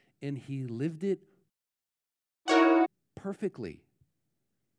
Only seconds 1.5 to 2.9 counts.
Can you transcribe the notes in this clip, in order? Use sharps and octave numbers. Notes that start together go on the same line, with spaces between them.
D#4 E4 F#4 A#4 C#5 F#5